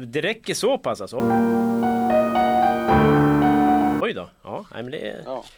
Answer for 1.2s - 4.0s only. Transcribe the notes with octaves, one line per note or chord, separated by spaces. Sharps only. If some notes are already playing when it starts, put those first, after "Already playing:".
Already playing: A#2 G3 A#3
G5
F#5
D#5
F#5
G5
D2 D3 A3 G5
F#5
F#5
F#5